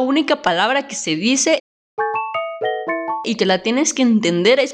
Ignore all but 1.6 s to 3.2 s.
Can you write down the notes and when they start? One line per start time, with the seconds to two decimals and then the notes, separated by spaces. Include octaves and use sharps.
1.98 A4 G#5 C#6 G6 A6
2.14 A5 C#6 E7
2.34 E5 D#6 C#7 F7
2.61 A4 B4 D#5 F#5 A#6 G7
2.87 E4 A#4 E5 C6 A6 C#7
3.08 A5 C#6